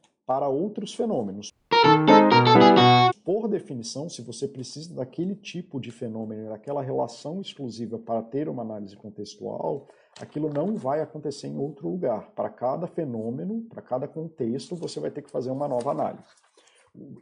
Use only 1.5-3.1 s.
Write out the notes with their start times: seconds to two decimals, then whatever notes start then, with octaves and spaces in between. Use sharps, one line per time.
1.73 A#4
1.84 D#3 A4
2.07 G#3 C4 D#4 A4
2.31 B2 A#4
2.47 A4
2.55 G3 B3 E4
2.61 G#4
2.77 B2 F#4